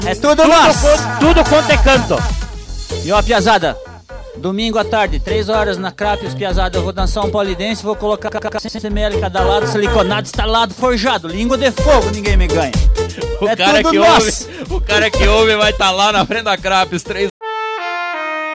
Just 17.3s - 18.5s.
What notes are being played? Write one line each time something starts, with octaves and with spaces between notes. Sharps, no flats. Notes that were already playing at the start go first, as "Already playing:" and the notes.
A4
F4
D#4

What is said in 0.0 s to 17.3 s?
é tudo Tudo, nosso. tudo quanto é canto. E ó, piazada, domingo à tarde, 3 horas na Crapios, piazada, eu vou dançar um polidense, vou colocar 100 ml cada lado, siliconado, instalado, forjado, língua de fogo, ninguém me ganha. O é cara tudo que nosso. ouve, o cara que ouve vai estar lá na frente da Crapes, três